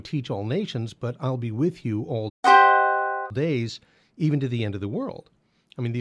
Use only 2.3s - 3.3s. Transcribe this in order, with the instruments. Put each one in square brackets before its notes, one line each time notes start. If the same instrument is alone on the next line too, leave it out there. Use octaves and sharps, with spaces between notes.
[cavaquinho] G4 C5 D#5 F#5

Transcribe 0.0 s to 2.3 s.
teach all nations," but "I'll be with you all